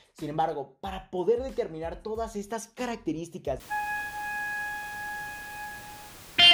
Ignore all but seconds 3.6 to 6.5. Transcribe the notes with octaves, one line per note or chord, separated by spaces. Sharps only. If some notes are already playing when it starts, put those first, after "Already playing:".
G#5
F4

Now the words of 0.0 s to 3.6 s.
Sin embargo, para poder determinar todas estas características